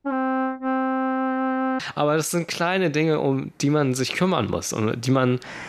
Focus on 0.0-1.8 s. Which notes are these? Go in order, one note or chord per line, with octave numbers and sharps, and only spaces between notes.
C#4
C4
C4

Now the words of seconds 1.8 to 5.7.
aber das sind kleine Dinge, um die man sich kümmern muss und die man,